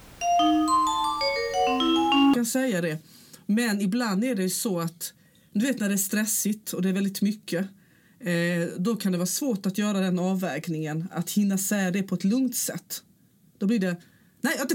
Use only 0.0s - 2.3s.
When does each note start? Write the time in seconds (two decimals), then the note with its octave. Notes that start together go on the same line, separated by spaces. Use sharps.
0.21 F5
0.39 D#4
0.68 C6
0.87 A5
1.04 D6
1.21 C#5
1.36 A#4
1.54 F#5
1.67 C4
1.80 E4
1.96 G#5
2.12 C#4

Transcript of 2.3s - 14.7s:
kan säga det. Men ibland är det ju så att du vet när det är stressigt och det är väldigt mycket. Eh, då kan det vara svårt att göra den avvägningen. Att hinna säga det på ett lugnt sätt. Då blir det, nej jag har inte